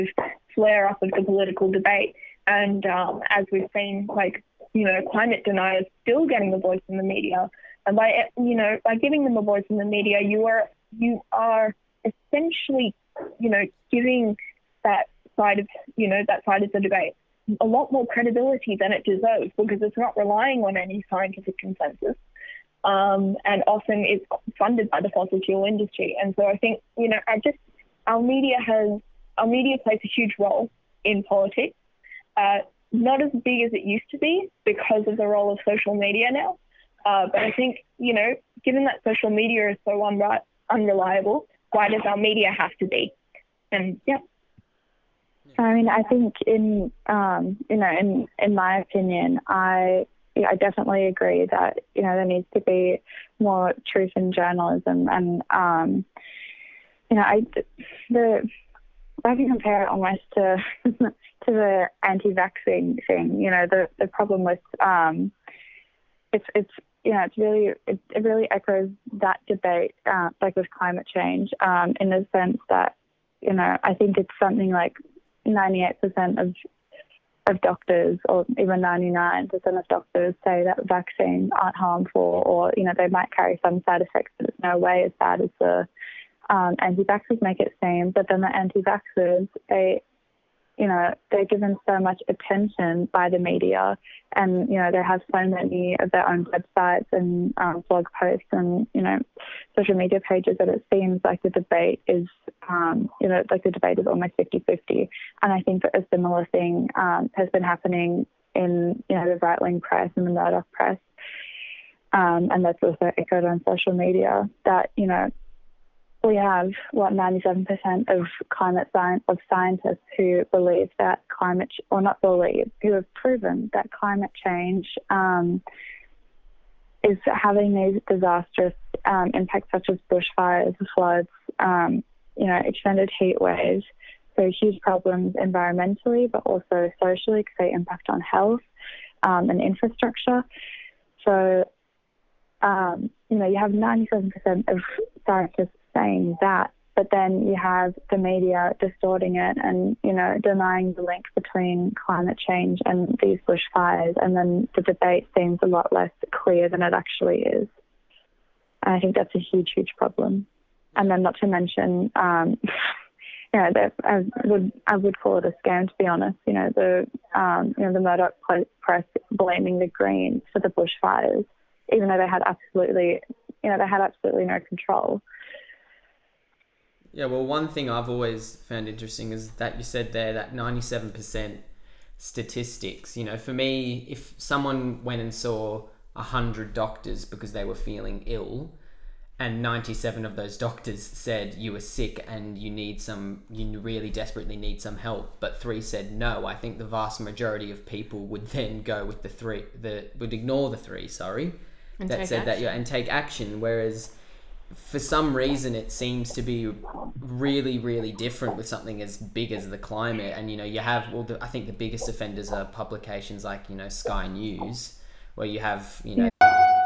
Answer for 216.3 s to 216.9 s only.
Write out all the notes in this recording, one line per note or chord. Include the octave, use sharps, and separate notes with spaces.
F#5